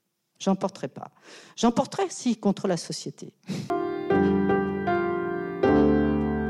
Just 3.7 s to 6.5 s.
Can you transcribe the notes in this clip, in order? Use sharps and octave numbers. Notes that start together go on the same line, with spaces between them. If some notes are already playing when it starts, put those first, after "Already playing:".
Already playing: D#3 F4 G4
F2 D3 G3 G4
G4
F4
D2 D3 A3 C4 G4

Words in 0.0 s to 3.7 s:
J'en porterai pas. J'en porterai, si, contre la société,